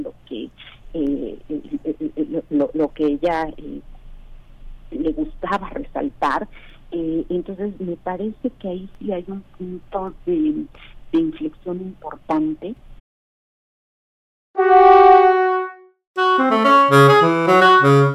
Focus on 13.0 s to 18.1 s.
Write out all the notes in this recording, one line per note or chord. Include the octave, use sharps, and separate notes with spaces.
F#4 G4 F#5
F#4
C4
A3
C#4
C#3
G#4
E3
F#3
F#4
C#3